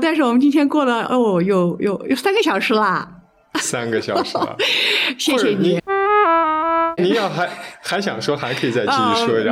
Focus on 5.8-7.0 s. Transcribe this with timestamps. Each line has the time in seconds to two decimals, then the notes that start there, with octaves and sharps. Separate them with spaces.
5.88 G4
6.07 G#4
6.25 E4
6.44 D#4
6.63 E4